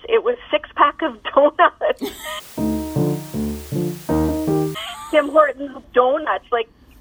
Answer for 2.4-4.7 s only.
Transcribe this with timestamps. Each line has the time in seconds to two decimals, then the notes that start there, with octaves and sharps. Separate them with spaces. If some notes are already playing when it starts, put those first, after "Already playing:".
2.58 D2 D#4
2.96 D3 F3
3.34 D2
3.72 D3 F3
4.09 D#2 D#4
4.28 D#4
4.47 D#3 G4